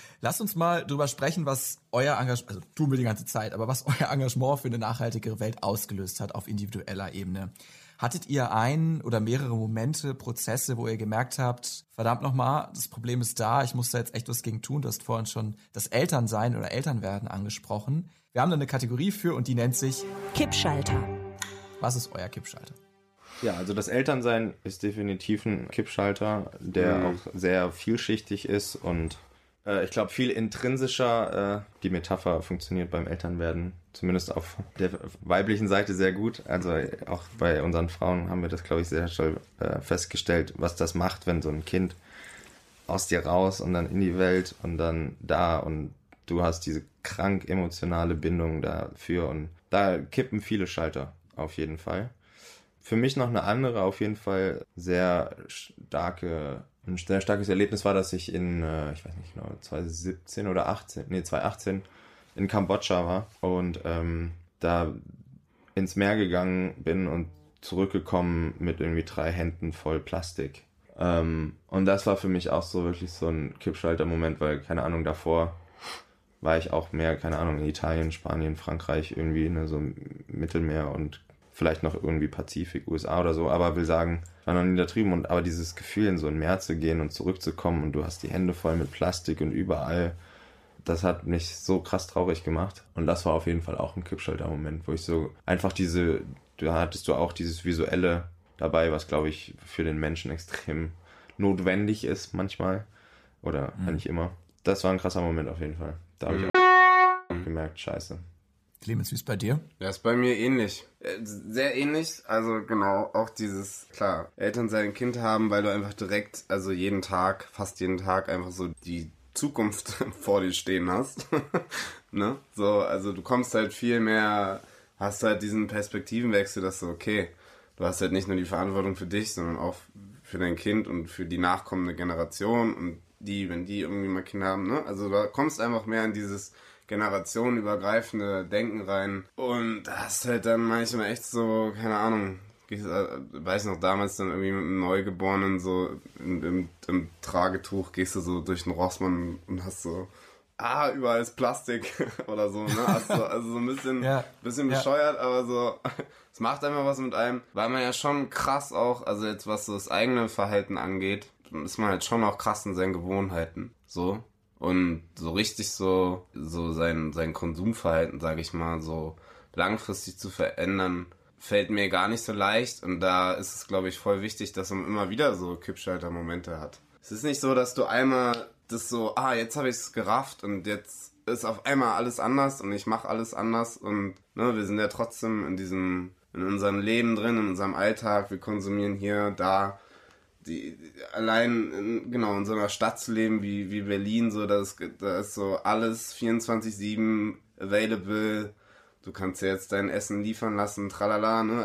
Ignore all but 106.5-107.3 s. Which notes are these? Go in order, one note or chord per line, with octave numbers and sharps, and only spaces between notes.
F#4